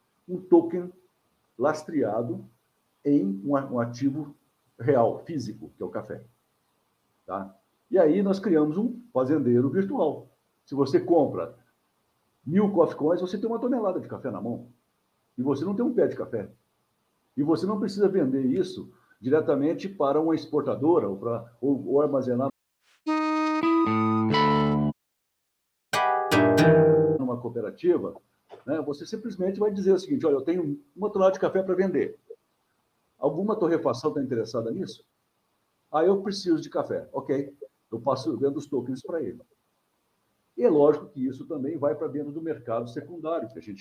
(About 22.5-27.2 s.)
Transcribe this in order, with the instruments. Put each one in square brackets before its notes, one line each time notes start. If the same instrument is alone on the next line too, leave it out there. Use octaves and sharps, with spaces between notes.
[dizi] D#4
[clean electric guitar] E4 [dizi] D#6
[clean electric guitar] A2
[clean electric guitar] D2 B5 [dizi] A4
[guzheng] G4 G#4 B4 D#5 F#5 G5
G2 A#2 D#4 E5 G#5
D#3 E3 G5